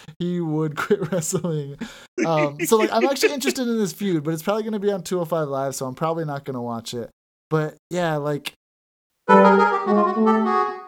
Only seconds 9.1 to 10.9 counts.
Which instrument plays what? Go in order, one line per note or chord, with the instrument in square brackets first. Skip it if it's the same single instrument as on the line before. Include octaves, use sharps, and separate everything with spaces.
[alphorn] G3 [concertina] A4 B4
[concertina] G#4 A#4
G#4 A#4
G4
[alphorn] G#3 [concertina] F#4
[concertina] F4
F#4
[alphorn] A3
[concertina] G4 A4
F#4 G#4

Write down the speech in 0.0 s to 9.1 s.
he would quit wrestling. Um, so like, I'm actually interested in this feud, but it's probably going to be on 205 Live, so I'm probably not going to watch it. But yeah, like,